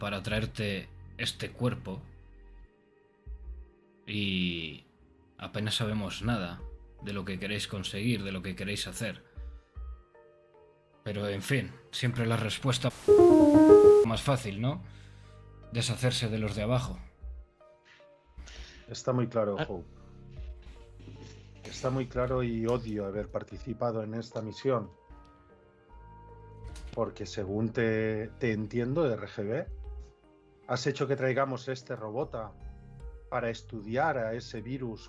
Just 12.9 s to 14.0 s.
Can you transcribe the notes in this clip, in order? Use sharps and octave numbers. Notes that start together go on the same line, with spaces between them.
G#4
F4
D#4
D4
D#4
G#4
G#4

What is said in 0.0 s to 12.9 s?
para traerte este cuerpo. Y apenas sabemos nada de lo que queréis conseguir, de lo que queréis hacer. Pero en fin, siempre la respuesta